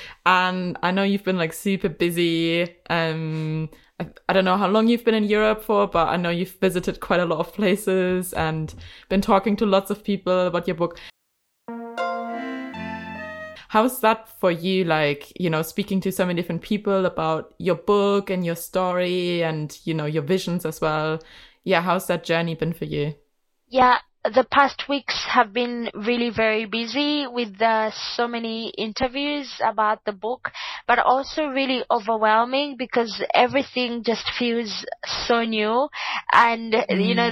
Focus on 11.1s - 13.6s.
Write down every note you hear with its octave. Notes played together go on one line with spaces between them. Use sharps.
A#3
C5 F5
C4 E4
F2 A3 A5
D#5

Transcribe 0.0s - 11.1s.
And I know you've been like super busy. Um I don't know how long you've been in Europe for, but I know you've visited quite a lot of places and been talking to lots of people about your book.